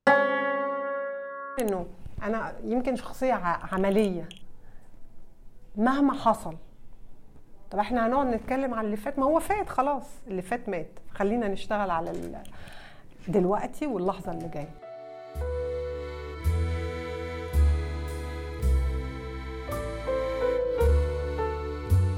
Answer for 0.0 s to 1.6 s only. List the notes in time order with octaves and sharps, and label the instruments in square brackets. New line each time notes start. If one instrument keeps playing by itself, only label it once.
[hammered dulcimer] C#4